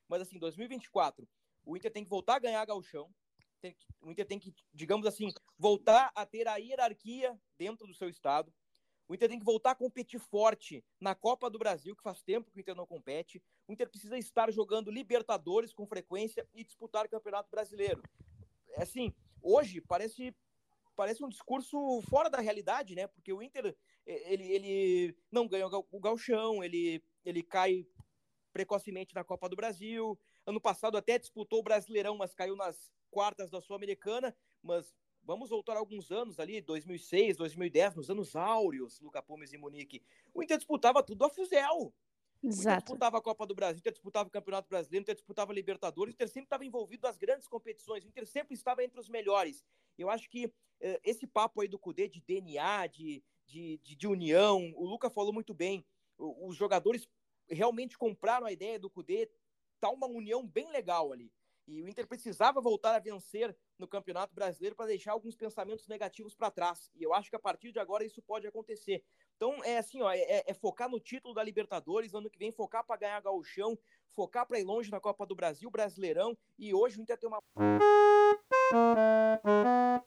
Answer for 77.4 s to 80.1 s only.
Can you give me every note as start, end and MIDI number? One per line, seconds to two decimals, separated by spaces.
77.58 77.77 44
77.80 78.31 68
78.52 78.71 72
78.72 78.93 58
78.95 79.34 57
79.45 79.62 56
79.63 79.96 59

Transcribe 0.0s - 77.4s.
Mas, assim, 2024, o Inter tem que voltar a ganhar Galchão. o Inter tem que, digamos assim, voltar a ter a hierarquia dentro do seu estado. O Inter tem que voltar a competir forte na Copa do Brasil, que faz tempo que o Inter não compete. O Inter precisa estar jogando Libertadores com frequência e disputar o Campeonato Brasileiro. É assim, hoje parece parece um discurso fora da realidade, né? Porque o Inter ele, ele não ganha o galchão, ele, ele cai precocemente na Copa do Brasil. Ano passado até disputou o Brasileirão, mas caiu nas quartas da Sul-Americana. Mas Vamos voltar alguns anos ali, 2006, 2010, nos anos áureos, Luca Pumes e Munique. O Inter disputava tudo a fuzel. Exato. O Inter disputava a Copa do Brasil, o Inter disputava o Campeonato Brasileiro, o Inter disputava a Libertadores, o Inter sempre estava envolvido nas grandes competições, o Inter sempre estava entre os melhores. Eu acho que eh, esse papo aí do Cudê de DNA, de, de, de, de união, o Luca falou muito bem, o, os jogadores realmente compraram a ideia do Cudê, tá uma união bem legal ali. E o Inter precisava voltar a vencer no Campeonato Brasileiro para deixar alguns pensamentos negativos para trás. E eu acho que a partir de agora isso pode acontecer. Então é assim, ó, é, é focar no título da Libertadores, ano que vem focar para ganhar gauchão, focar para ir longe na Copa do Brasil, Brasileirão, e hoje o Inter tem uma